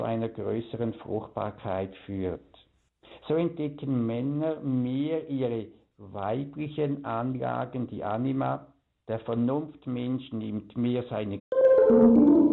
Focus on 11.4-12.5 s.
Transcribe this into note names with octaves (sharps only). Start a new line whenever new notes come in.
C5
C5
A4
A#3
A#3
D4
E4
D4